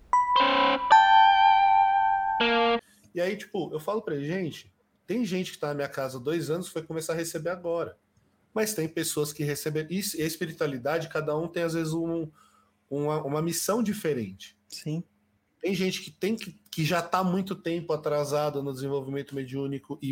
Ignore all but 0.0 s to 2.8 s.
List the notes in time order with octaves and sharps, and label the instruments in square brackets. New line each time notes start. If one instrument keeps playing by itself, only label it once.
[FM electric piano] B5
[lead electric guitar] C#4 C5
[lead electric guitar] G5 [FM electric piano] A5
[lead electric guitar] A#3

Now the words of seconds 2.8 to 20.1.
E aí, tipo, eu falo pra ele, gente, tem gente que tá na minha casa há dois anos foi começar a receber agora. Mas tem pessoas que receberam. Isso, e a espiritualidade, cada um tem, às vezes, um, uma, uma missão diferente. Sim. Tem gente que tem que, que já está muito tempo atrasado no desenvolvimento mediúnico e